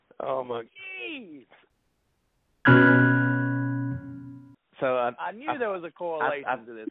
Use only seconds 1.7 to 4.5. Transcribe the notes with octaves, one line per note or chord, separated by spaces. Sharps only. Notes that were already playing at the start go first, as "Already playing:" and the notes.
B2 C#4 B5 F6 F#6 G#6